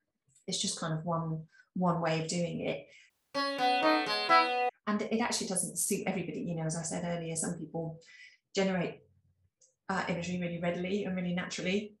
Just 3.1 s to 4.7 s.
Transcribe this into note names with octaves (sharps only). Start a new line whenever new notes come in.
C#4
B3
A3 D#4
G#3
B3 E4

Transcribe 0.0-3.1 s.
It's just kind of one one way of doing it,